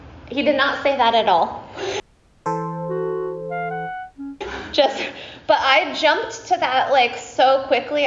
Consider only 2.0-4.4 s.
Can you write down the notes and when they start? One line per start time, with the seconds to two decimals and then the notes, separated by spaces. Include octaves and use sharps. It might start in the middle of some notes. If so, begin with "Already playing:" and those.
2.46 E3 A4 C5
2.89 F#4
3.51 F5
3.71 F#5
4.18 C#4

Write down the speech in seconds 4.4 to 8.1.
just but I jumped to that like so quickly.